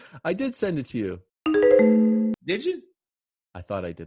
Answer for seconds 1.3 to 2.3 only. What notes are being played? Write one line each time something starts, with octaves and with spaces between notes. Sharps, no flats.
D#4
G#4
B4
C5
A3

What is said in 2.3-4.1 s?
Did you? I thought I did.